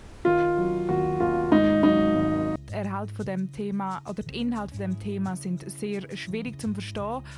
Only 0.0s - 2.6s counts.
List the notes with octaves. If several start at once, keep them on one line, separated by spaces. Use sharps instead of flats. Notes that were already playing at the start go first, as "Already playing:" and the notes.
D#3 F4
F#3
D#2 F#4
D#2 F4
G#2 D#4
F#3 D#4
G#1